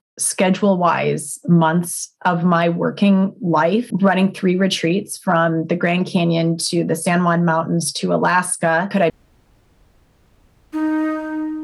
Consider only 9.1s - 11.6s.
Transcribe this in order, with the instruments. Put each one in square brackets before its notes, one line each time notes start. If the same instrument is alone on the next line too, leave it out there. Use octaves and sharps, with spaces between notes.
[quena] D#4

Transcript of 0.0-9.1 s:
schedule wise months of my working life, running three retreats from the Grand Canyon to the San Juan Mountains to Alaska. Could I